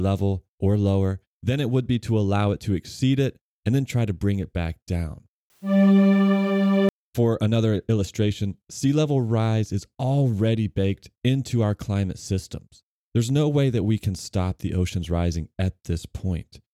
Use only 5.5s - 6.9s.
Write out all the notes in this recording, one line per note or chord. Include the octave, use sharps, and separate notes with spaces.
G3 D5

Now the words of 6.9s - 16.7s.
For another illustration, sea level rise is already baked into our climate systems. There's no way that we can stop the oceans rising at this point.